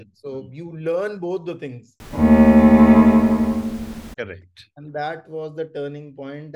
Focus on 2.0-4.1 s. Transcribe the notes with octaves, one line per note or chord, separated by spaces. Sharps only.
D#2 A3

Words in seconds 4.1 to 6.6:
Correct. And that was the turning point.